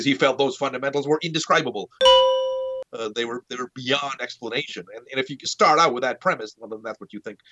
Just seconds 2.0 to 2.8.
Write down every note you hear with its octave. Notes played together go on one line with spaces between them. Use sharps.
C5 B5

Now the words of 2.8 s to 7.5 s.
Uh, they were they were beyond explanation. And, and if you start out with that premise, well, then that's what you think.